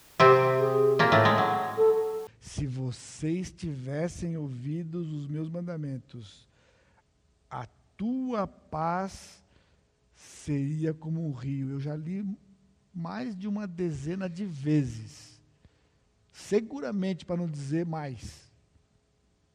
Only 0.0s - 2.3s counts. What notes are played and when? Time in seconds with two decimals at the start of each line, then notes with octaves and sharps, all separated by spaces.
0.20 C3 C4 G4
0.60 G#4
0.99 A#2 A#3
1.12 A2 A3
1.25 G#3
1.38 F#3
1.77 A4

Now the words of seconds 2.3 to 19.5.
Se vocês tivessem ouvido os meus mandamentos, a tua paz seria como um rio. Eu já li mais de uma dezena de vezes. Seguramente, para não dizer mais.